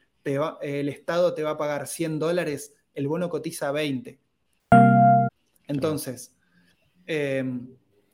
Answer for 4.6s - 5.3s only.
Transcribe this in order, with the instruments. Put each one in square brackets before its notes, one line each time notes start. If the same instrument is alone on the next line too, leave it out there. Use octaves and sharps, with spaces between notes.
[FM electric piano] C3 G3 A#3 F5